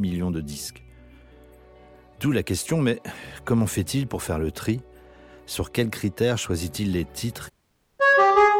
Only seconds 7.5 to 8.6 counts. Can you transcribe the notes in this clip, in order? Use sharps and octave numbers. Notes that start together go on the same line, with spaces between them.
C#5
G4
G#4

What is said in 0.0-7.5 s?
millions de disques. D'où la question, mais comment fait-il pour faire le tri? Sur quels critères choisit-il les titres